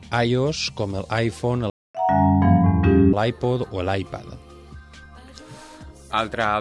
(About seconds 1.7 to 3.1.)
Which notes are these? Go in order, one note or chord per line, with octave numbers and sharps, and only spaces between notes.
E5 F#5 A#5
F#2 D3 G3 C#4 E5 G#5
G2 A#2 E3 F3 A#3 F5
E2 A2
G3 C#4 D#4 F4 G4 G#4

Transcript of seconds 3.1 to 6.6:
l'iPod o l'iPad. Altra